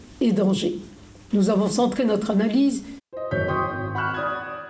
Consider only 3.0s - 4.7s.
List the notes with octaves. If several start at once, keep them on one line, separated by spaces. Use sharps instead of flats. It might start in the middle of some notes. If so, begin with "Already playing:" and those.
C5 D#5
F#1 F#3 C#5 G6 B6
G5 C6 C#6 D#6 G6
G#1
F#5 B5 C#6 F6 F#6 E7
D5 D#6 G#6